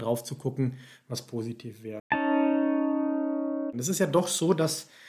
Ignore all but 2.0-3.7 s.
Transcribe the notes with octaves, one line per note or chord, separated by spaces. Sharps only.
C#4 D#4 A5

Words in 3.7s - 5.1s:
Und es ist ja doch so, dass